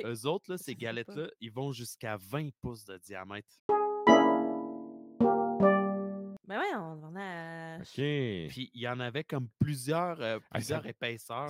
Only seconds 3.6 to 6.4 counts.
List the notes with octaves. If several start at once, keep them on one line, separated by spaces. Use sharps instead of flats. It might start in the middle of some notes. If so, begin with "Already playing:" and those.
G#4
A#3 C#4 D4 E4 G#4 B5
A#3 G4
G3 D5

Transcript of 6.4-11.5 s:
Ben ouais, on en a. OK. Puis il y en avait comme plusieurs, euh, Ah, plusieurs ça- épaisseurs.